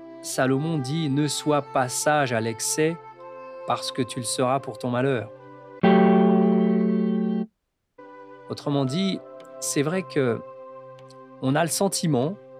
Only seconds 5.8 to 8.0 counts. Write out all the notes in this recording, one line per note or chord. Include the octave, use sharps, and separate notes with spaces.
F#3 A3 G4